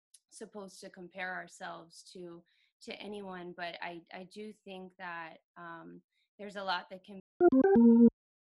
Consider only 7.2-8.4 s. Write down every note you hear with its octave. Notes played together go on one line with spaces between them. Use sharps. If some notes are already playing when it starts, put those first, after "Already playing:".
F4
C4
G4
A#3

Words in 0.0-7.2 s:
supposed to compare ourselves to to anyone but i i do think that um, there's a lot that can